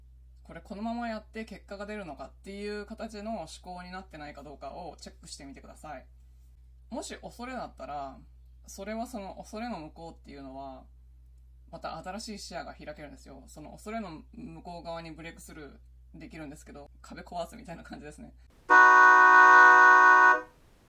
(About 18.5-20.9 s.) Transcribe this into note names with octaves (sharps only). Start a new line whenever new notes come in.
D#4 F#4 B4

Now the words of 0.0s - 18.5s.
これこのままやって結果が出るのかっていう形の思考になってないかどうかをチェックしてみてください。もし恐れだったら、それはその恐れの向こうっていうのは、また新しい視野が開けるんですよ。その恐れの向こう側にブレイクスルーできるんですけど、壁壊すみたいな感じですね。